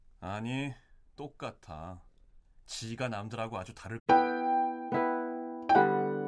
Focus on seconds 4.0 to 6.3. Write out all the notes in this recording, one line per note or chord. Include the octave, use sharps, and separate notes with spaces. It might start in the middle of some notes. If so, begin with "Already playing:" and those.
B3 E4 B4 G5
B3 E4 B4
G5
D3 G3 B3 F#5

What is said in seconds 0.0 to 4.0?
아니, 똑같아. 지가 남들하고 아주 다를